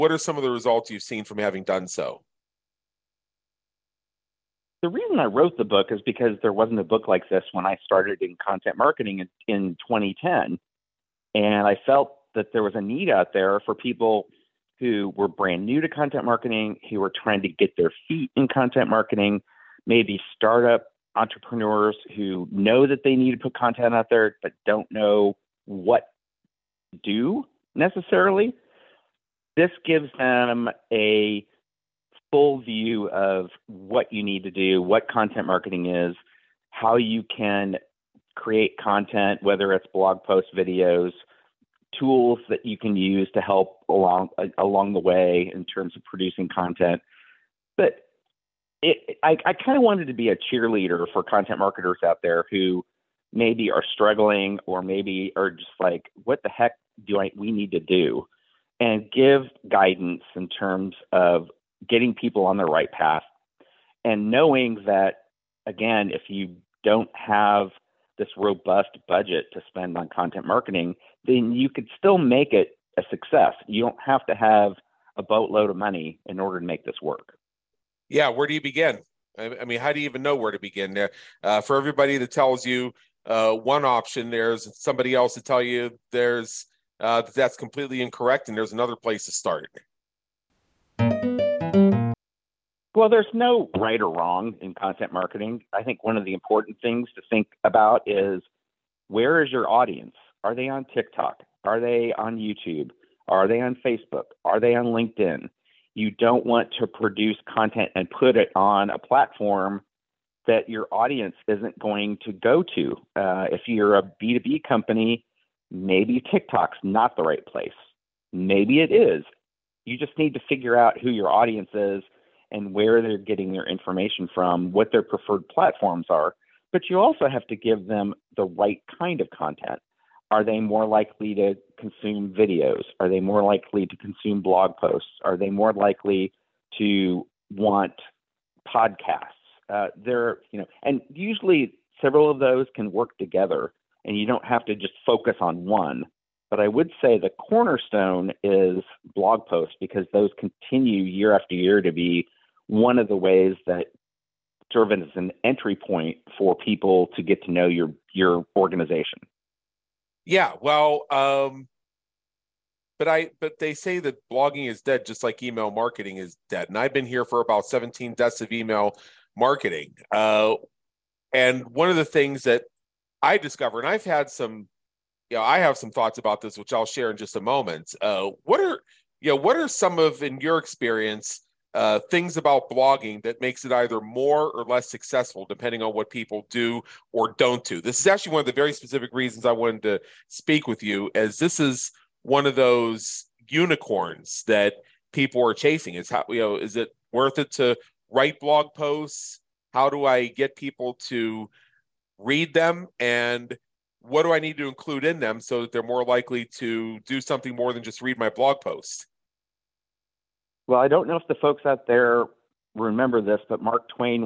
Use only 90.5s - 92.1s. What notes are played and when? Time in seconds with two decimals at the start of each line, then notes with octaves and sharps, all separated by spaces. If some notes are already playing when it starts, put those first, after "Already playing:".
90.99 A#2
91.11 D#5
91.22 B3
91.39 D5
91.61 E3
91.73 G3
91.92 A#2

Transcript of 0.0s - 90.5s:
what are some of the results you've seen from having done so? The reason i wrote the book is because there wasn't a book like this when i started in content marketing in, in 2010 and i felt that there was a need out there for people who were brand new to content marketing, who were trying to get their feet in content marketing, maybe startup entrepreneurs who know that they need to put content out there but don't know what do necessarily. This gives them a full view of what you need to do, what content marketing is, how you can create content, whether it's blog posts, videos, tools that you can use to help along along the way in terms of producing content. But it, I, I kind of wanted to be a cheerleader for content marketers out there who maybe are struggling or maybe are just like, what the heck do I we need to do? And give guidance in terms of getting people on the right path and knowing that again, if you don't have this robust budget to spend on content marketing, then you could still make it a success. You don't have to have a boatload of money in order to make this work. Yeah, where do you begin? I mean, how do you even know where to begin? Uh, for everybody that tells you uh, one option, there's somebody else to tell you there's uh, that's completely incorrect, and there's another place to start.